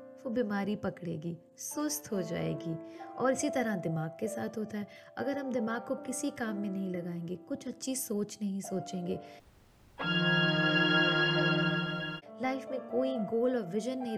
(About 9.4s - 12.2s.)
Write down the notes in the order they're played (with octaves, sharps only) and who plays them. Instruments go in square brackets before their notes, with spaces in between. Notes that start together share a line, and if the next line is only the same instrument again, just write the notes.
[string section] D#3 F3 F6 G#6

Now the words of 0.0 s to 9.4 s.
वो बीमारी पकड़ेगी, सुस्त हो जाएगी। और इसी तरह दिमाग के साथ होता है। अगर हम दिमाग को किसी काम में नहीं लगाएँगे, कुछ अच्छी सोच नहीं सोचेंगे,